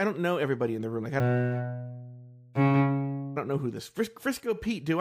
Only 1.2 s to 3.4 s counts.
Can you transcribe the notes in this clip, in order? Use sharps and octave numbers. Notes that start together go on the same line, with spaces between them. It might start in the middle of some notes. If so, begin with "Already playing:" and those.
Already playing: B2
C#3